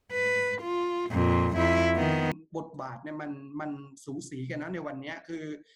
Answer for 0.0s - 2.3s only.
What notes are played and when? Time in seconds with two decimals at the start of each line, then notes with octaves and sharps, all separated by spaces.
0.12 B4
0.62 F4
1.10 F2 A#2
1.56 F2 E4
1.95 D#3 B3